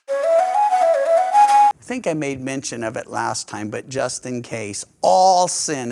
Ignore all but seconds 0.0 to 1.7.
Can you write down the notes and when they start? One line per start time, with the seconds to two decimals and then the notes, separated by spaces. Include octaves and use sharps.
0.09 C#5
0.24 E5
0.39 F#5
0.55 G#5
0.70 F#5
0.82 E5
0.94 C#5
1.06 E5
1.18 F#5
1.33 G#5
1.48 G#5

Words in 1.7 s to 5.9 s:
I think I made mention of it last time, but just in case, all sin